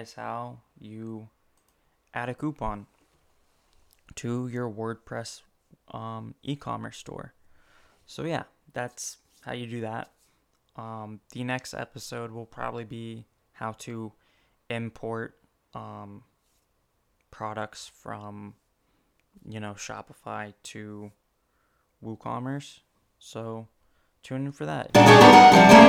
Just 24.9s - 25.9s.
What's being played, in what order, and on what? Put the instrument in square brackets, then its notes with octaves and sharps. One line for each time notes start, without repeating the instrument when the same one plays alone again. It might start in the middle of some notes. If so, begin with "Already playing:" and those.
[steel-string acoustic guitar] A#2 C#3 D4 F#4
D4 G4 G#4 C#5 D#5
B3 D4 D#4 F#4 A#4 B4
A#4 D#5 F#5
C3 F3 G3 F#4
F3 A3 A#3 C#4 C5 D5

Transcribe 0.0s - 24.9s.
is how you add a coupon to your WordPress um, e-commerce store. So yeah, that's how you do that. Um, the next episode will probably be how to import um, products from, you know, Shopify to WooCommerce. So tune in for that